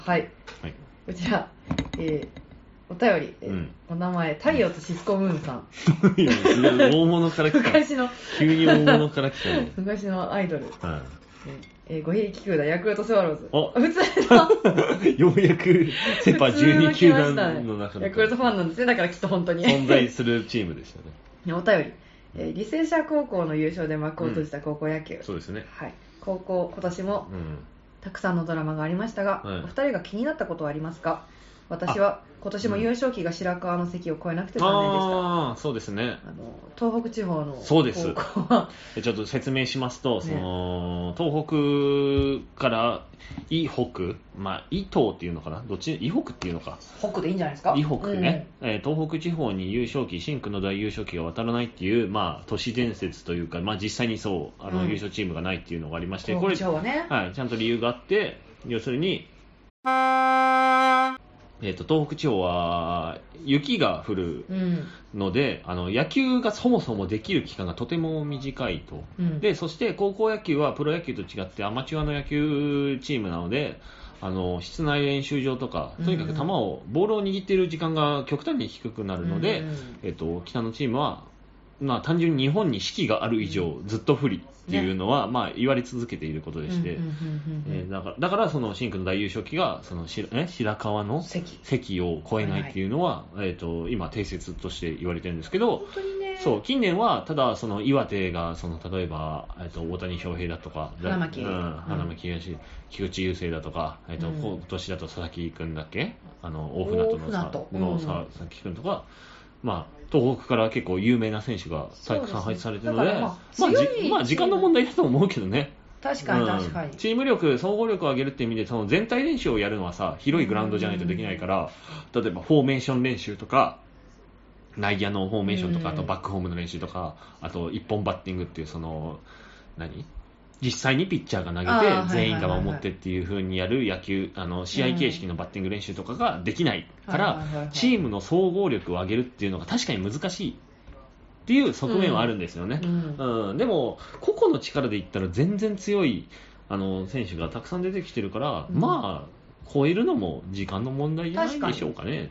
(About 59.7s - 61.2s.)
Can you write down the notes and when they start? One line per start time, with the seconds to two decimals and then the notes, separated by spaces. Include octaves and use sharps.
59.86 C4